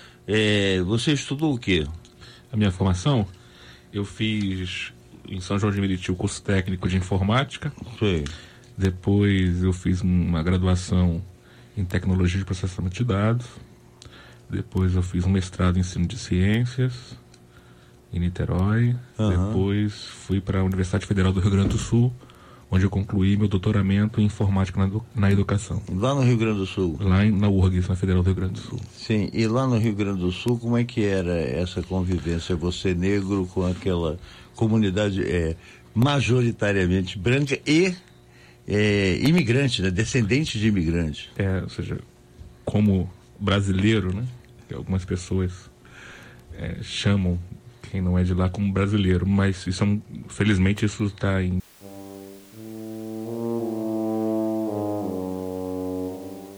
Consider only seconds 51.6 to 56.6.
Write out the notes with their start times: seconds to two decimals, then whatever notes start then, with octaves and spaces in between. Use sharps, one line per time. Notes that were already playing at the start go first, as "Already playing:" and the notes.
51.82 G2
52.53 A2
53.25 A#2
53.60 A2
54.67 G#2
55.04 F#2
56.11 G2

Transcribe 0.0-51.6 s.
é, você estudou o quê? A minha formação, eu fiz em São João de Meriti o curso técnico de informática. Sei. Depois eu fiz uma graduação em tecnologia de processamento de dados. Depois eu fiz um mestrado em ensino de ciências em Niterói. Aham. Depois fui para a Universidade Federal do Rio Grande do Sul, onde eu concluí meu doutoramento em informática na, na educação. Lá no Rio Grande do Sul. Lá em, na URGS, na Federal do Rio Grande do Sul. Sim, e lá no Rio Grande do Sul, como é que era essa convivência? Você negro com aquela comunidade é, majoritariamente branca e é, imigrante, né? descendente de imigrante. é, ou seja, como brasileiro, né? Que algumas pessoas é, chamam quem não é de lá como brasileiro, mas isso é um- felizmente isso está em